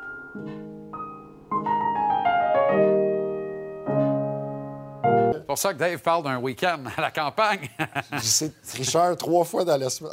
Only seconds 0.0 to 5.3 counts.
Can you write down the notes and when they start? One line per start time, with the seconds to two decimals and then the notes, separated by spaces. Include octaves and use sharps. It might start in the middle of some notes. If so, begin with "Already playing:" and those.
Already playing: F6
0.35 D#3 G#3
0.93 D#6
1.51 D#3 G#3 C6
1.66 A#5
1.81 A#5
1.95 G#5
2.10 G5
2.25 F5
2.40 D#5
2.55 C#5
2.69 D#3 G3 A#3 D#5
3.86 C#3 G#3 D#5
5.04 A#2 G3 A#3 F5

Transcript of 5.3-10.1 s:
C'est pour ça que Dave parle d'un week-end à la campagne. C'est tricheur trois fois dans la semaine.